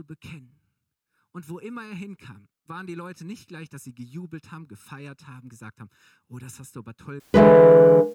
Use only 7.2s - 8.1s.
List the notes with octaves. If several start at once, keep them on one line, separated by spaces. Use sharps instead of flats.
D3 E3 G#3 B4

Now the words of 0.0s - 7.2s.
bekennen. Und wo immer er hinkam, waren die Leute nicht gleich, dass sie gejubelt haben, gefeiert haben, gesagt haben, oh, das hast du aber toll